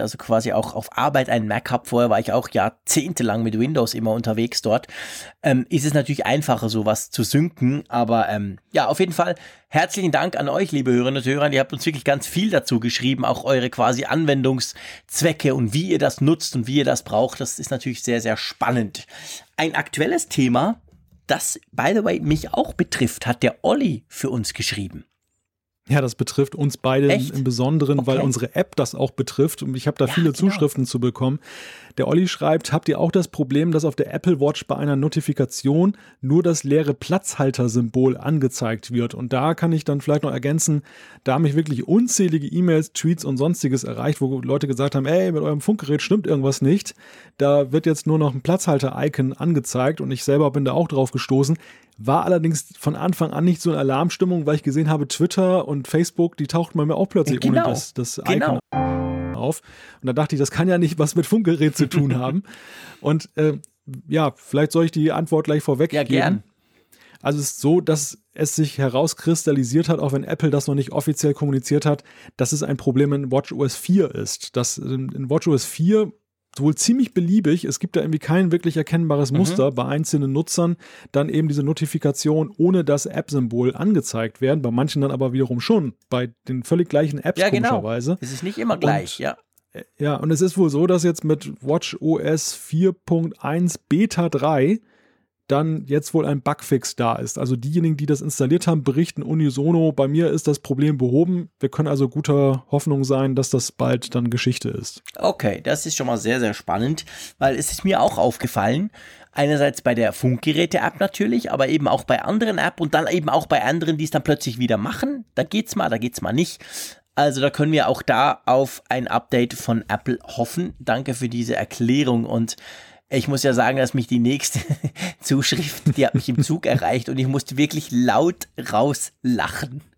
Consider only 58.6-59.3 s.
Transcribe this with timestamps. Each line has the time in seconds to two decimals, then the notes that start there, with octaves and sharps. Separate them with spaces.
58.72 F2 D3 G5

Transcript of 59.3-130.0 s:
auf. Und da dachte ich, das kann ja nicht was mit Funkgerät zu tun haben. Und äh, ja, vielleicht soll ich die Antwort gleich vorweg Ja, gern. Also es ist so, dass es sich herauskristallisiert hat, auch wenn Apple das noch nicht offiziell kommuniziert hat, dass es ein Problem in WatchOS 4 ist. Dass ähm, in WatchOS 4 wohl ziemlich beliebig, es gibt da irgendwie kein wirklich erkennbares Muster bei einzelnen Nutzern, dann eben diese Notifikation ohne das App-Symbol angezeigt werden, bei manchen dann aber wiederum schon, bei den völlig gleichen Apps Ja, genau. komischerweise. Es ist nicht immer gleich, Und- ja. Ja, und es ist wohl so, dass jetzt mit WatchOS 4.1 Beta 3 dann jetzt wohl ein Bugfix da ist. Also diejenigen, die das installiert haben, berichten unisono, bei mir ist das Problem behoben. Wir können also guter Hoffnung sein, dass das bald dann Geschichte ist. Okay, das ist schon mal sehr, sehr spannend, weil es ist mir auch aufgefallen. Einerseits bei der Funkgeräte-App natürlich, aber eben auch bei anderen App und dann eben auch bei anderen, die es dann plötzlich wieder machen. Da geht's mal, da geht's mal nicht. Also da können wir auch da auf ein Update von Apple hoffen. Danke für diese Erklärung und ich muss ja sagen, dass mich die nächste Zuschrift, die hat mich im Zug erreicht und ich musste wirklich laut rauslachen.